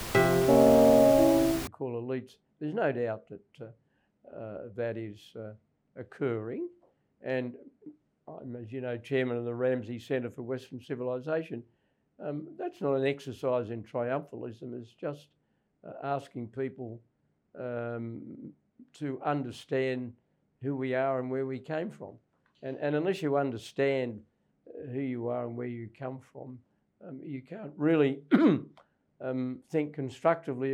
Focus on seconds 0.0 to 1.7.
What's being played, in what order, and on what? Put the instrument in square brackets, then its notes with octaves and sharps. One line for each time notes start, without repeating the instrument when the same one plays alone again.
[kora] C3 E5 [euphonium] F3
[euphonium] A#3 [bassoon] C#4 [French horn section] D#5
[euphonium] E4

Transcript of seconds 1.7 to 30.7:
call elites, there's no doubt that that is occurring. And I'm, as you know, chairman of the Ramsay Centre for Western Civilization. Um, that's not an exercise in triumphalism, it's just uh, asking people um, to understand who we are and where we came from. And, and unless you understand uh, who you are and where you come from, um, you can't really um, think constructively